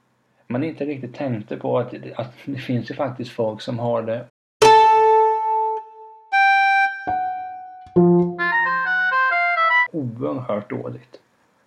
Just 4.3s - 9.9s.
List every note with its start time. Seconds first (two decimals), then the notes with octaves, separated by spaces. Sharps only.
4.62 A4 A5
6.33 G5
7.07 F#5
7.96 F3
8.39 F4
8.52 A#5
8.66 C5
8.86 F#5
9.12 C5
9.31 F5
9.56 E5
9.70 B5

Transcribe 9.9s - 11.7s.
oerhört dåligt.